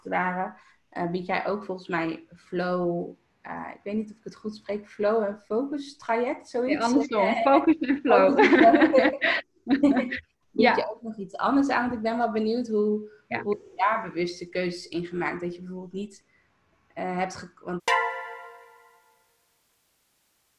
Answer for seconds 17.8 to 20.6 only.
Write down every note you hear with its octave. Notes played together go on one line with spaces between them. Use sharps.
A#4 C5 F5 A5 B5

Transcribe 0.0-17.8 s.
het ware, uh, bied jij ook volgens mij Flow uh, ik weet niet of ik het goed spreek, flow en focus traject, zoiets. Ja, andersom, focus en flow. ja. je ook nog iets anders aan? Want ik ben wel benieuwd hoe, ja. hoe je daar bewuste keuzes in gemaakt. Dat je bijvoorbeeld niet uh, hebt, want